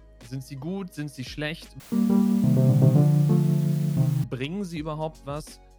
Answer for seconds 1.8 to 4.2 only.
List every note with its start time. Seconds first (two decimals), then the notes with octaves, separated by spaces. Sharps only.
1.92 G3 A#3
2.09 G3 A#3
2.44 C3 D#3
2.56 C3
2.69 A#2 D3
2.82 C3 D#3
2.95 D3 F3
3.29 F3 A3
3.97 C3 D#3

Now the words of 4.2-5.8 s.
Bringen sie überhaupt was?